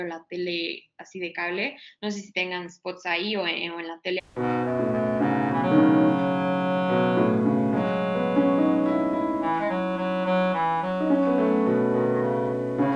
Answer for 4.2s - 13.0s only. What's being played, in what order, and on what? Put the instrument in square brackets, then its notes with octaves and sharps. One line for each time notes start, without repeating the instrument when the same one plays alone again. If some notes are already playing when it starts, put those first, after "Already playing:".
[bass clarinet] G#2 [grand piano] B2
[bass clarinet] F#2
[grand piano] A2
[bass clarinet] F#2
[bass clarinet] G#2 [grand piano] C#3
[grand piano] B2 [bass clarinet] E3
[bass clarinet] F#3
[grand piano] D#3
C#3
B2
A2
C#3
[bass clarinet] F#3 [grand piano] G#3
[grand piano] B3
C#4
D#4
E4
E4
[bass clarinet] E3
G#3
F#3
F#3
F#3
E3
F#3
[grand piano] D#4
C#4
B3
A3
B2
[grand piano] B2 [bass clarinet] D#3
[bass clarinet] D#3
C#3
[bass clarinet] A2 [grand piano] C#3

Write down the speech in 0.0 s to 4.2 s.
la tele así de cable, no sé si tengan spots ahí o en, la tele